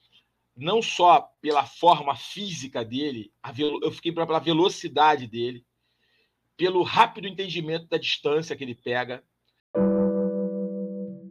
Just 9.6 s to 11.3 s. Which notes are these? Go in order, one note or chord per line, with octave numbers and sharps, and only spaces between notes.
F#3 G3 E4 B4 D5